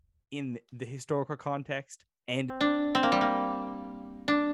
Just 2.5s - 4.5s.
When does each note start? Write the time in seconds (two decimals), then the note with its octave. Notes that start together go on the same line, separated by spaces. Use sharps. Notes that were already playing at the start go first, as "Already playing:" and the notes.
Already playing: C4
2.61 D4
2.95 C4
3.03 A#3
3.12 G3
3.21 A#3
4.28 D4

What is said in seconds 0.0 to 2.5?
in the historical context and